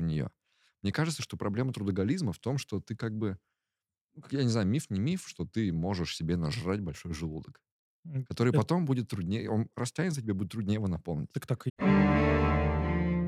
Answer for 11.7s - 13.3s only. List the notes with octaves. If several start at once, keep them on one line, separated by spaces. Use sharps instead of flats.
D#2 D3 G3
A3
F3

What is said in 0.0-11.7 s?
у нее. Мне кажется, что проблема трудоголизма в том, что ты как бы... Ну, я не знаю, миф не миф, что ты можешь себе нажрать большой желудок который потом будет труднее, он растянется, тебе будет труднее его наполнить. Так так и